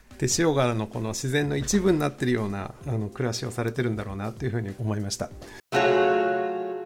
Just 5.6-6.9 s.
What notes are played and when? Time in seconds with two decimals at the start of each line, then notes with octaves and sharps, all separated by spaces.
5.72 F#3 A3 F4 F#4 G#4 C#5